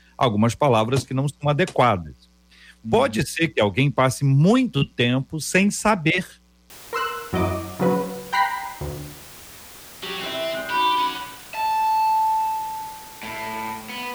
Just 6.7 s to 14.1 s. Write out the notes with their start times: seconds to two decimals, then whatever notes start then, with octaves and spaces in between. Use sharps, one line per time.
6.93 A#4 C6 E6 F#6
7.33 F#2 F#3 E4 D#5 D6
7.79 C#3 F#3 B4
8.33 G5 A#5 B5 F#6 B6 C7
8.81 D2
10.03 F#3 F#4 G4
10.21 E3 C4 B4 E5
10.54 G3 G#3
10.70 D#4 F#4 G4 B5
10.98 C#4 F#5
11.55 A5
13.23 A2
13.90 B3